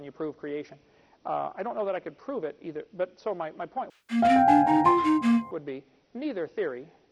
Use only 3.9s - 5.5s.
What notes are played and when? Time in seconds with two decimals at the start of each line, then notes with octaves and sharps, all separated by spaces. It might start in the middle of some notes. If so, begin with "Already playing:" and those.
4.10 A#3
4.22 A#3 F5
4.29 C4
4.36 G5
4.48 D4 G#5
4.67 D#4 A#5
4.85 F4 C6
5.04 D#4
5.22 A#3